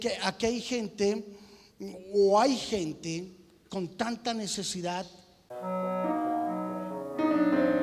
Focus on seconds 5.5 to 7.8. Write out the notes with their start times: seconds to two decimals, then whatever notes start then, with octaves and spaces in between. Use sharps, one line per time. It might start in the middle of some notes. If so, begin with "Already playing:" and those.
Already playing: B2
5.61 F#3
5.82 B2
6.04 A#3 D#4
6.25 B2
6.46 F#3
6.67 E2
6.88 C#3
7.10 B3
7.19 D#4
7.31 F#3 D4
7.52 E2 C4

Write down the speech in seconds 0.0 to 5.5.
que aquí hay gente, o hay gente con tanta necesidad,